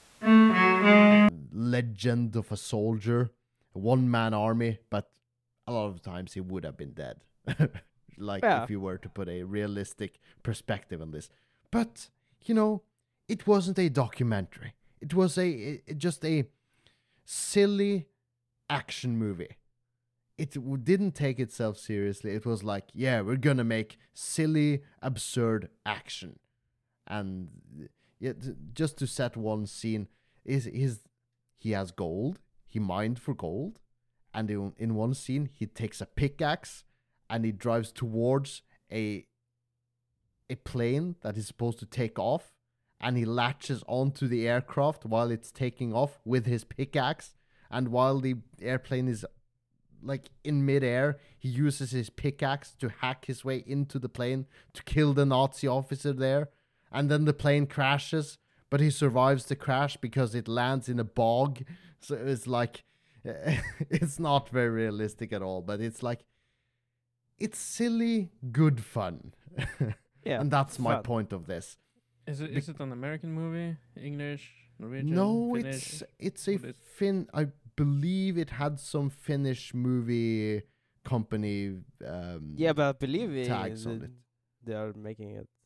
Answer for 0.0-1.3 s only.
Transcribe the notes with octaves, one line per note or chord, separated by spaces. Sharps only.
A3
F#3
G#3